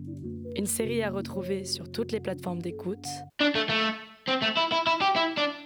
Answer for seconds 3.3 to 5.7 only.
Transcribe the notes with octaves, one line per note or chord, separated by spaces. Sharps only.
D4
A3
A3
C4
A3
E4
E4
E4
G4
E4
D4